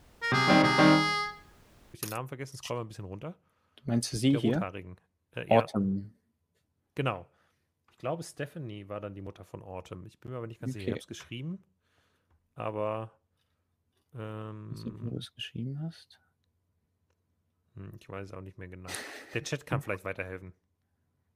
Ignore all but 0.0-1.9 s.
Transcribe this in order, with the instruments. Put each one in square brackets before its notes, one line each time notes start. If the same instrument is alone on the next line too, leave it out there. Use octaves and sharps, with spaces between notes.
[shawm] A#4
[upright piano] C3 [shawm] G#4
[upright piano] D#3 G3 C4 D#4
[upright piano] C3 [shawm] G#4
[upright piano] D#3 G3 C4 D#4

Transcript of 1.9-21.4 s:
ich den Namen vergessen, scroll mal ein bisschen runter. Meinst du sie Der hier? Rothaarigen. Äh, ja, Autumn. Genau. Ich glaube, Stephanie war dann die Mutter von Autumn. Ich bin mir aber nicht ganz sicher. Ich Okay. habe es geschrieben, aber ähm, nicht, wo du es geschrieben hast. hm, ich weiß es auch nicht mehr genau. Der Chat kann vielleicht weiterhelfen.